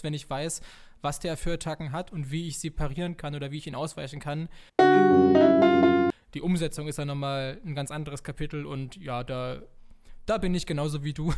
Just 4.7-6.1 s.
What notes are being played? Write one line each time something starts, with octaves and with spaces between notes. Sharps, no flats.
D3 F#4
G3
F#2
G3
D#4
F#2 E4
G3
F4
F#2
F4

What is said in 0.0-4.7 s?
wenn ich weiß, was der für Attacken hat und wie ich sie parieren kann oder wie ich ihn ausweichen kann,